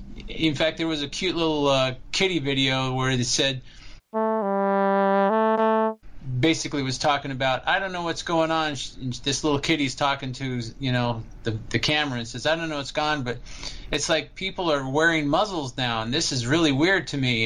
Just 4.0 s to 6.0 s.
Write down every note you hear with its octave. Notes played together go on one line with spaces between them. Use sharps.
A3
G3
A3
A3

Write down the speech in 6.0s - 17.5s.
basically was talking about, I don't know what's going on. This little kitty's talking to you know the the camera and says, I don't know what's gone, but it's like people are wearing muzzles now, and this is really weird to me.